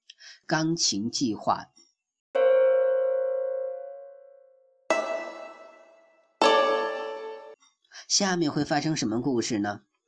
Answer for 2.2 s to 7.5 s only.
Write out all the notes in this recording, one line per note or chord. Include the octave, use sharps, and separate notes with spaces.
A#4 C5 C#5 F5
E5
A4 C#5 D5